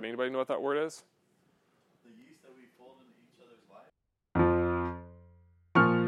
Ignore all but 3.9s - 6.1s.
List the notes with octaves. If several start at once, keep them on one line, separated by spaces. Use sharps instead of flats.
F2 F3
A#2 F3 C#6 F6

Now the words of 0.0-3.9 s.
Anybody know what that word is? The yeast that we fold into each other's lives?